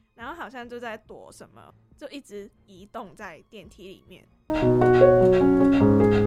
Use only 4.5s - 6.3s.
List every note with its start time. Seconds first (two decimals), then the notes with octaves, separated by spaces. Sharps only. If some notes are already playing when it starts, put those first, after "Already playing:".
Already playing: D#4
4.62 B2
4.81 F#4
5.01 C#5
5.21 F#3
5.41 C#4
5.60 C#4
5.80 G#2
6.00 G#4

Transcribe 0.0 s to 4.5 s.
然后好像就在躲什么，就一直移动在电梯里面。